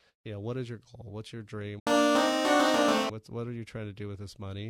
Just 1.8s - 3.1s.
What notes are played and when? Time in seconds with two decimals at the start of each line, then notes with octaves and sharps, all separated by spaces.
1.87 A#3 D4
2.15 C4 D#4
2.45 D4 F#4
2.59 C4 D#4
2.74 A#3 D4
2.88 A3 C4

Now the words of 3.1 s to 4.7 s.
What's, what are you trying to do with this money?